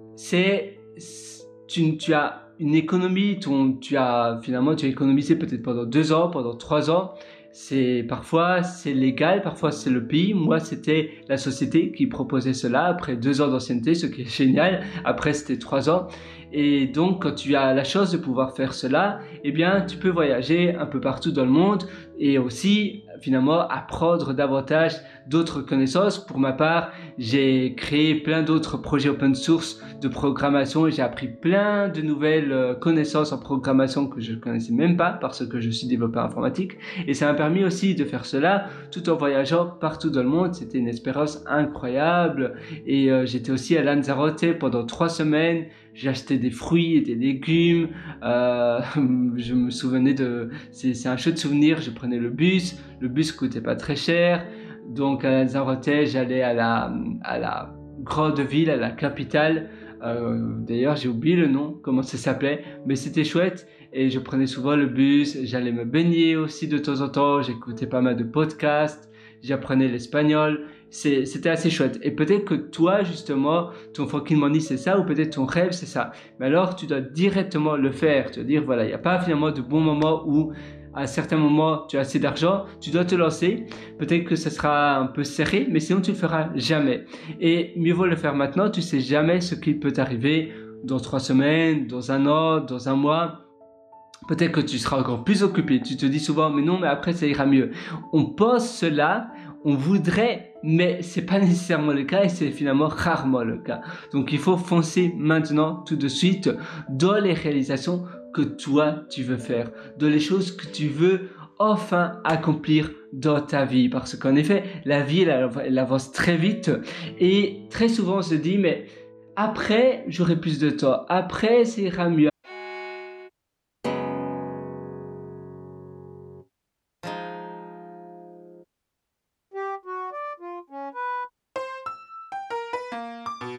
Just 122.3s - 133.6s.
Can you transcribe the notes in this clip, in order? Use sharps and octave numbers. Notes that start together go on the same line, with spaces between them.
G#3 F#4
F#2 C#3 G#3 B3
F3 G#3 D#4
G4
F#4
D5
F4
C#4
B4
C5
E6
G5
A#4
B4
A#3
D6
B2